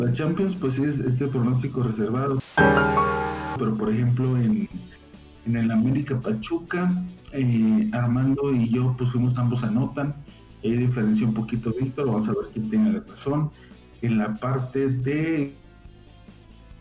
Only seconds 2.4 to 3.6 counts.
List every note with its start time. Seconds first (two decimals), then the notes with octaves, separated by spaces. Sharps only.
2.57 D#2 C#3 G3 C#4 G6
2.77 F6
2.97 C#6